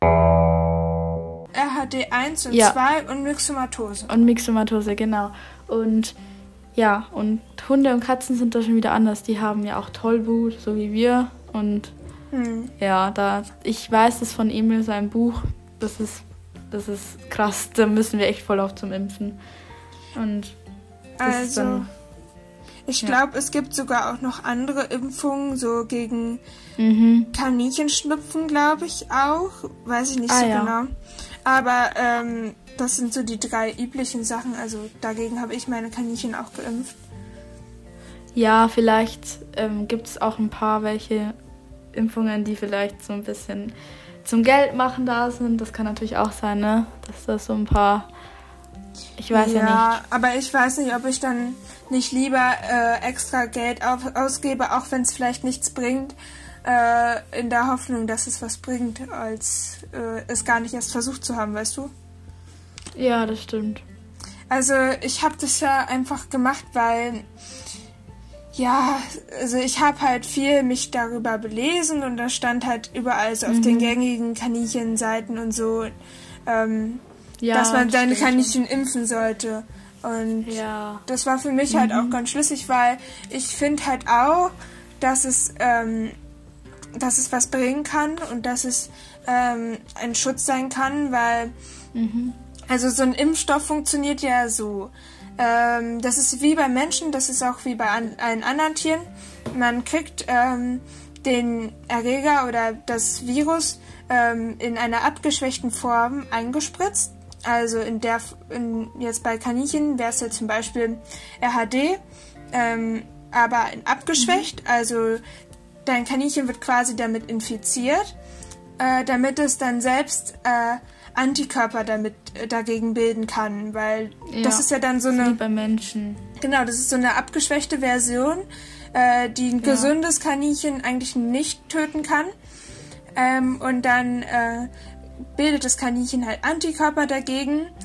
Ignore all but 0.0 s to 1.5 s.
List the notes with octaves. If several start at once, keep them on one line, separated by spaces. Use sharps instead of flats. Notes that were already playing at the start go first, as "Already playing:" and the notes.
E2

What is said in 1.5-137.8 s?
RHD 1 und Ja. 2 und Myxomatose. Und Myxomatose, genau. Und ja, und Hunde und Katzen sind da schon wieder anders. Die haben ja auch Tollwut, so wie wir. Und Hm. ja, da ich weiß es von Emil, sein Buch. Das ist, das ist krass. Da müssen wir echt voll auf zum Impfen. Und das ist Also, dann. ich ja. glaube, es gibt sogar auch noch andere Impfungen, so gegen Mhm. Kaninchenschnupfen, glaube ich auch. Weiß ich nicht Ah, so ja. genau. Aber ähm, das sind so die drei üblichen Sachen. Also dagegen habe ich meine Kaninchen auch geimpft. Ja, vielleicht ähm, gibt es auch ein paar welche Impfungen, die vielleicht so ein bisschen zum Geld machen da sind. Das kann natürlich auch sein, ne? Dass das so ein paar. Ich weiß ja, nicht. aber ich weiß nicht, ob ich dann nicht lieber äh, extra Geld auf, ausgebe, auch wenn es vielleicht nichts bringt, äh, in der Hoffnung, dass es was bringt, als äh, es gar nicht erst versucht zu haben, weißt du? Ja, das stimmt. Also ich habe das ja einfach gemacht, weil ja, also ich habe halt viel mich darüber belesen und da stand halt überall so auf Mhm. den gängigen Kaninchenseiten und so, ähm, Ja, dass man seine Kaninchen impfen sollte. Und. Ja. das war für mich halt auch ganz schlüssig, weil ich finde halt auch, dass es, ähm, dass es was bringen kann und dass es ähm, ein Schutz sein kann, weil Mhm. Also so ein Impfstoff funktioniert ja so. Ähm, das ist wie bei Menschen, das ist auch wie bei an, allen anderen Tieren. Man kriegt ähm, den Erreger oder das Virus ähm, in einer abgeschwächten Form eingespritzt. Also in der, in, jetzt bei Kaninchen wäre es ja zum Beispiel RHD, ähm, aber abgeschwächt. Also dein Kaninchen wird quasi damit infiziert, äh, damit es dann selbst äh, Antikörper damit äh, dagegen bilden kann, weil Ja. das ist ja dann so Wie eine bei Menschen. genau, das ist so eine abgeschwächte Version, äh, die ein Ja. gesundes Kaninchen eigentlich nicht töten kann. Ähm, und dann äh, bildet das Kaninchen halt Antikörper dagegen